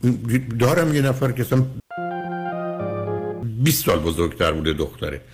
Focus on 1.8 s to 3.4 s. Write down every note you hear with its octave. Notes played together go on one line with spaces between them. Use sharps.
F5
F3
G5
F3
G5
F5
F3 D#5
G#2 D5
F3 G#4